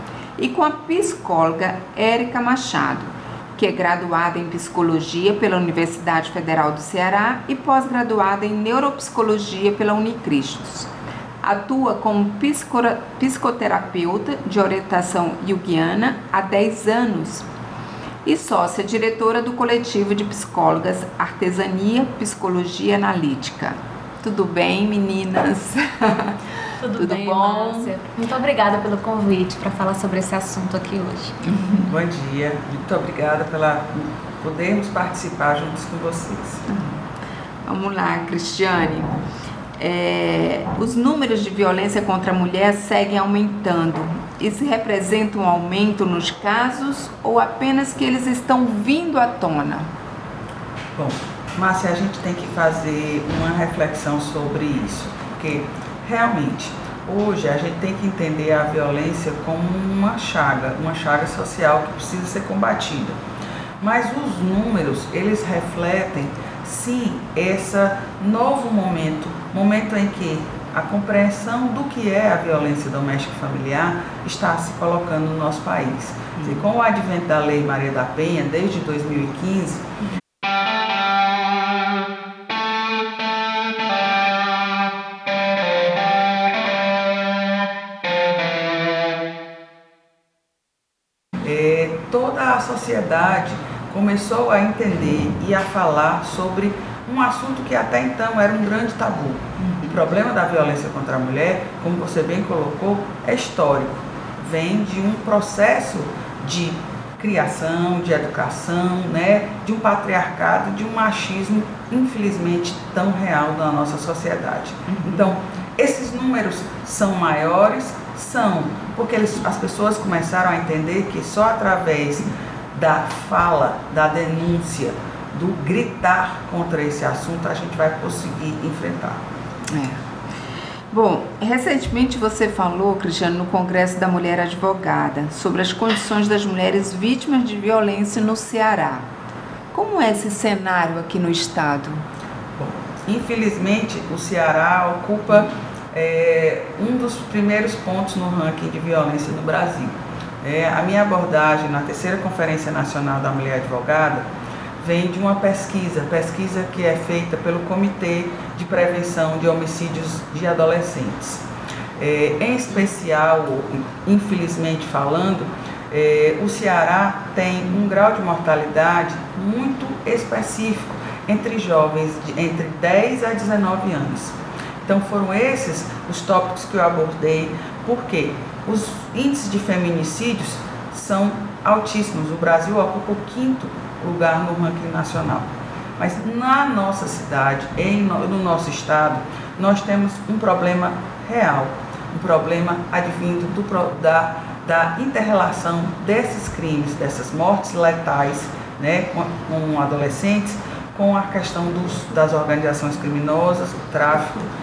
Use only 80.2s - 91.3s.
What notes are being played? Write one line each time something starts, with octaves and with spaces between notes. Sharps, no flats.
G3
A3
G3
A3
A3
A3
G3
G3
G3
F3
G3
A3
G3
F3
E3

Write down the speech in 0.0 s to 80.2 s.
e com a psicóloga Érica Machado, que é graduada em psicologia pela Universidade Federal do Ceará e pós-graduada em neuropsicologia pela Unicristos. Atua como psicoterapeuta de orientação junguiana há 10 anos e sócia diretora do coletivo de psicólogas Artesania Psicologia Analítica. Tudo bem, meninas? Tudo, Tudo bem, bom? Márcia. Muito obrigada pelo convite para falar sobre esse assunto aqui hoje. Bom dia, muito obrigada pela podermos participar juntos com vocês. Vamos lá, Cristiane. É, os números de violência contra a mulher seguem aumentando. Isso representa um aumento nos casos ou apenas que eles estão vindo à tona? Bom, Márcia, a gente tem que fazer uma reflexão sobre isso, porque realmente hoje a gente tem que entender a violência como uma chaga, uma chaga social que precisa ser combatida. Mas os números, eles refletem sim esse novo momento, momento em que a compreensão do que é a violência doméstica e familiar está se colocando no nosso país. Uhum. Com o advento da Lei Maria da Penha, desde 2015, uhum.